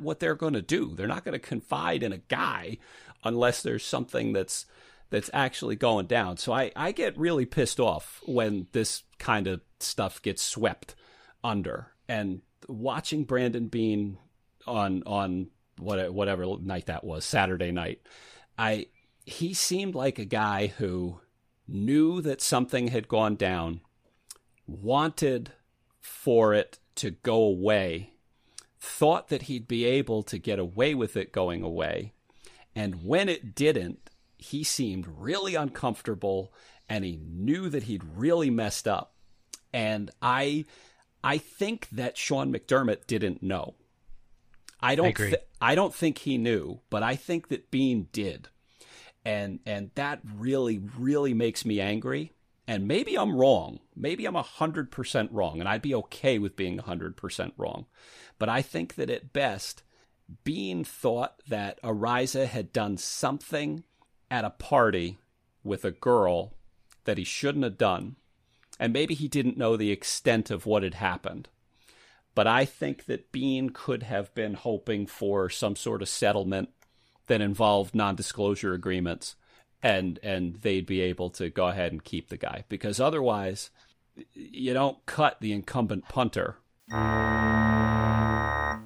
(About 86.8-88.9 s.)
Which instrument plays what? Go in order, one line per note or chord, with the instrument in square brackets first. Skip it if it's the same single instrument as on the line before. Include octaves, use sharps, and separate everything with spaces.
[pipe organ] D2 A#6 [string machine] A2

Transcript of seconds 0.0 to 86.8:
what they're going to do they're not going to confide in a guy unless there's something that's that's actually going down so i i get really pissed off when this kind of stuff gets swept under and watching brandon Beane on on what, whatever night that was saturday night i he seemed like a guy who knew that something had gone down, wanted for it to go away, thought that he'd be able to get away with it going away. And when it didn't, he seemed really uncomfortable and he knew that he'd really messed up. And I I think that Sean McDermott didn't know. I don't I, th- I don't think he knew, but I think that Beane did. And and that really really makes me angry. And maybe i'm wrong. Maybe i'm 100% wrong and i'd be okay with being 100% wrong. But i think that at best Beane thought that Araiza had done something at a party with a girl that he shouldn't have done. And maybe he didn't know the extent of what had happened. But I think that Beane could have been hoping for some sort of settlement that involved non disclosure agreements and and they'd be able to go ahead and keep the guy. Because otherwise you don't cut the incumbent punter